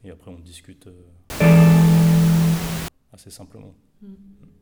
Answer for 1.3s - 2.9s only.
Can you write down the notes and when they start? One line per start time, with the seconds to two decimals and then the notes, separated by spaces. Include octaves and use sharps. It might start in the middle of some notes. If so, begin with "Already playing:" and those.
1.40 E3 G#3 A4 D5